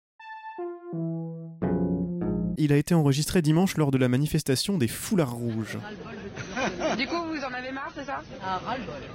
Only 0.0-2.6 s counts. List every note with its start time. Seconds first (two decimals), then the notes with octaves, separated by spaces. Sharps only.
0.19 A5
0.58 F4
0.93 E3
1.62 B1 F#2 C#3 F3
2.21 A#1 G#2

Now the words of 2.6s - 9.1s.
il a été enregistré dimanche lors de la manifestation des foulards rouges. Du coup, vous en avez marre, c'est ça? Ah, ras-le-bol.